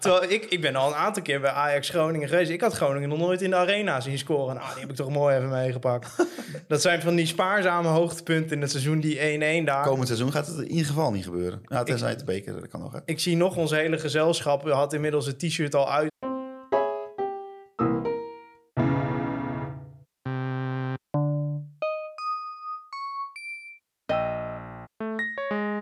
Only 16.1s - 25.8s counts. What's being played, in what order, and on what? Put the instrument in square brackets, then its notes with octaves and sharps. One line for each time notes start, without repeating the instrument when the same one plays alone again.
[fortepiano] C4
G#4 C#5 E5 G#5 B5
G4
C2 E3 A#3 D#6 E6
A#4
[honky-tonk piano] B1 E2 A2 C#3
[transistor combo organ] C3
[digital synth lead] D3
D#5
D#6
C#6
D7
[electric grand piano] A#1 G5 E6 [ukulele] D#5
[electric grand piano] A3
A#6
C#5
G#3